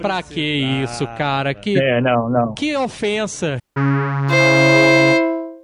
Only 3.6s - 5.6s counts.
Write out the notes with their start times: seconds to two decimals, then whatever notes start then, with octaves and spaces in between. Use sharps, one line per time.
3.76 C#3
4.30 E4 C5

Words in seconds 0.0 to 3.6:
Pra que isso, cara? Que, É, não, não. que ofensa.